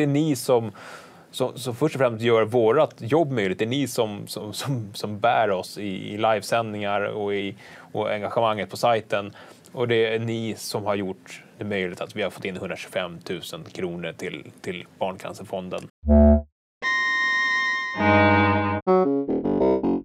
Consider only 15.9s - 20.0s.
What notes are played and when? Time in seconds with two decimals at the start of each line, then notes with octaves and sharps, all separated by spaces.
16.06 D2
16.83 C6 A#6
17.98 G2 G#3 D#4
18.87 F#3
19.05 C#3
19.28 D#1
19.43 G1
19.60 C2
19.82 F#1